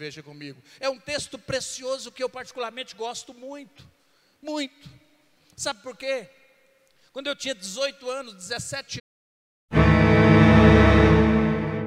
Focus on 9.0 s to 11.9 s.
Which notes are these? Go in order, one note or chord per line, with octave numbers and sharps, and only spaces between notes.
D2 G#2 D#3 E3 A3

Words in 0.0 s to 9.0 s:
veja comigo. É um texto precioso que eu particularmente gosto muito, muito. Sabe por quê? Quando eu tinha 18 anos, 17